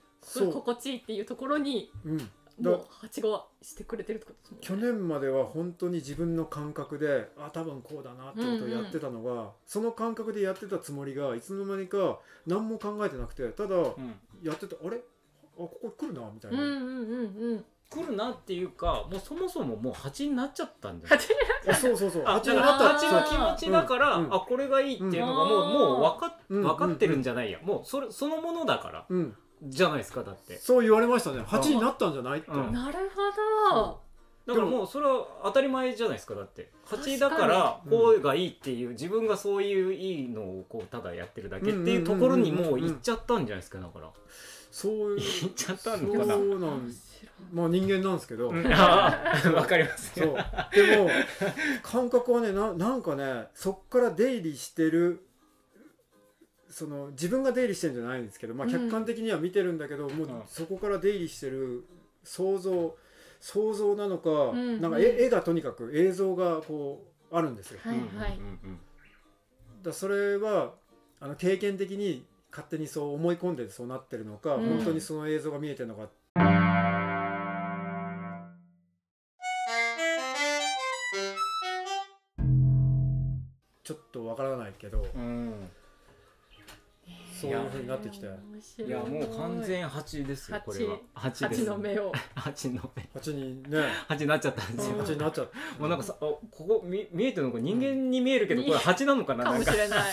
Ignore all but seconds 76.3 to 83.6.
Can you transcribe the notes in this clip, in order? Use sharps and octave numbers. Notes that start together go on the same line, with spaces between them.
G2 F3
F#5
A#3
E4
C4
D4
G5
C5
B5
G3
E6
F#4
G4
F1 E2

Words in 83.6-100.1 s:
ちょっとわからないけど、うん。そういう風になってきて。いやもう完全蜂ですよこれは。蜂です。蜂の目を。蜂の目。蜂にね。蜂になっちゃったんですよ。うん。蜂になっちゃってもうなんかさあここ見見えてるのか人間に見えるけどこれ蜂なのかな？かなんか。もしれない。